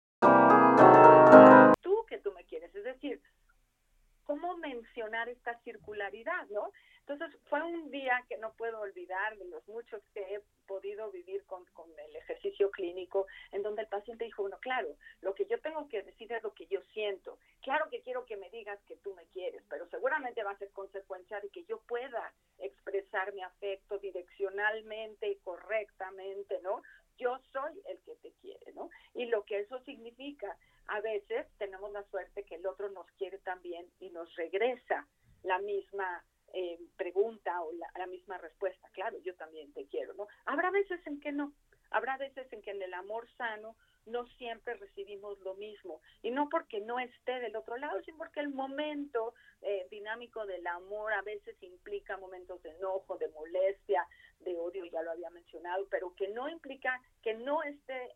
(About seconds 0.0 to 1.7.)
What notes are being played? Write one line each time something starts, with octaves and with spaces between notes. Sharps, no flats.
C3 E3 G3 A#3 G4
G#4
C3 D#3 F#3 A4
A4
A#4
A4
C3 D#3 G#3 C4 A#4
B4 C5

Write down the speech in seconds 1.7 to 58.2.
tú que tú me quieres? Es decir, ¿cómo mencionar esta circularidad, no? Entonces fue un día que no puedo olvidar de los muchos que he podido vivir con, con, el ejercicio clínico, en donde el paciente dijo, bueno, claro, lo que yo tengo que decir es lo que yo siento. Claro que quiero que me digas que tú me quieres, pero seguramente va a ser consecuencia de que yo pueda expresar mi afecto direccionalmente y correctamente, ¿no? Yo soy el que te quiere, ¿no? Y lo que eso significa, a veces tenemos la suerte que el otro nos quiere también y nos regresa la misma eh, pregunta o la, la misma respuesta. Claro, yo también te quiero, ¿no? Habrá veces en que no. Habrá veces en que en el amor sano no siempre recibimos lo mismo. Y no porque no esté del otro lado, sino porque el momento eh, dinámico del amor a veces implica momentos de enojo, de molestia, de odio, ya lo había mencionado, pero que no implica que no esté